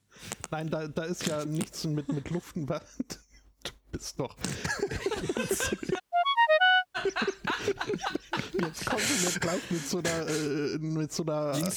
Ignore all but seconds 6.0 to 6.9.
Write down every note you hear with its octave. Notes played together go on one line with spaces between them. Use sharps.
F5
C#6
A#5
D#5
F#5